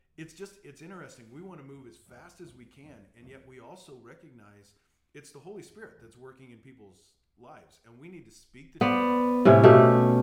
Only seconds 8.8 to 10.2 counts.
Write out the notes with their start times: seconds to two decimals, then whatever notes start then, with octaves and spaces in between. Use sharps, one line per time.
8.81 B3 C5 D5
9.45 A2 C3 C#4 E4
9.63 B2 A3 F4 G4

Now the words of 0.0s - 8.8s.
it's just it's interesting. We want to move as fast as we can and yet we also recognize it's the holy spirit that's working in people's lives and we need to speak the